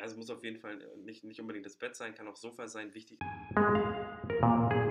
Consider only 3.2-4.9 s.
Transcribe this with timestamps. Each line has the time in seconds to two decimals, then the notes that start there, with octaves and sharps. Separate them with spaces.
3.21 G#5
3.57 G#3
3.75 F5
4.30 A#4
4.43 A#2
4.71 G#4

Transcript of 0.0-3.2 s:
es muss auf jeden Fall äh, nicht, nicht unbedingt das Bett sein, kann auch Sofa sein. Wichtig